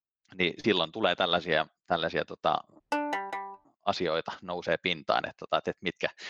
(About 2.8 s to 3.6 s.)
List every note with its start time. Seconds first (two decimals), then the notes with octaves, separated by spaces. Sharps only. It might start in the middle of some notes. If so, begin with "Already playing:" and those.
2.92 D4
3.13 G3
3.33 G3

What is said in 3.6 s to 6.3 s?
asioita nousee pintaan, että, tota, että mitkä,